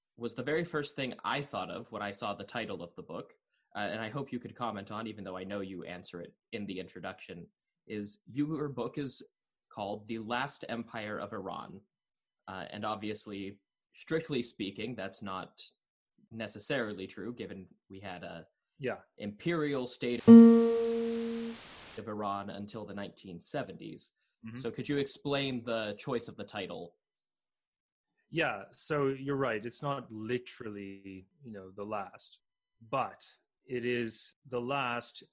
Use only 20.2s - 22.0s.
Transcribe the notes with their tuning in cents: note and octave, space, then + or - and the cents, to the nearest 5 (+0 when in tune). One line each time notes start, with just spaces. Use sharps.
A#3 -20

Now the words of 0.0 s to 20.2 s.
was the very first thing I thought of when I saw the title of the book, uh, and I hope you could comment on, even though I know you answer it in the introduction, is your book is called The Last Empire of Iran. Uh, and obviously, strictly speaking, that's not necessarily true, given we had a yeah. imperial state